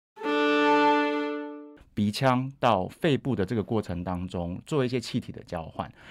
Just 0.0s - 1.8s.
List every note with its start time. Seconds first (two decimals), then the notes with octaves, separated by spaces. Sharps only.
0.21 D4 A4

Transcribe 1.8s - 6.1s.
鼻腔到肺部的这个过程当中，做一些气体的交换，